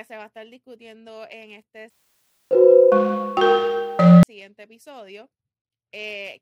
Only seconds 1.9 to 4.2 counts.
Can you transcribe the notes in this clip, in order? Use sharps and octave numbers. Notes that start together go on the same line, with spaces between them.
F#4 B4 C5
G#3 C#6
F#4 A#4 G5
F3 C#5 D5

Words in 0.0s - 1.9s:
se va a estar discutiendo en este